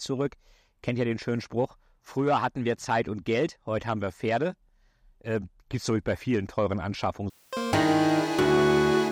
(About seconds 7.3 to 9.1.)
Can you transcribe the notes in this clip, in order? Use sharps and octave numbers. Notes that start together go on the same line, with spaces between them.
A#3 C5
D#3 D4 E4 G#4
D2 F#4